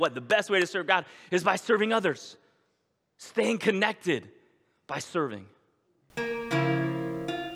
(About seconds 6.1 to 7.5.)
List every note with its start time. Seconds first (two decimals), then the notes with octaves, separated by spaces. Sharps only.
6.17 A#3
6.51 C#3 F3 A#3 E4
7.28 F4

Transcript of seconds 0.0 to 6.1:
What? The best way to serve God is by serving others, staying connected by serving.